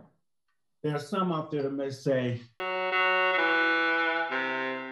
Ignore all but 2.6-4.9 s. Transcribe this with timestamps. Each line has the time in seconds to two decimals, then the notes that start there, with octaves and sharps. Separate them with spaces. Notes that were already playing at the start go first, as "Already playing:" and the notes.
Already playing: F#3
2.92 F#3
3.33 F#3
3.38 E3
4.31 C3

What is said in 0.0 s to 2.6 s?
there are some out there that may say,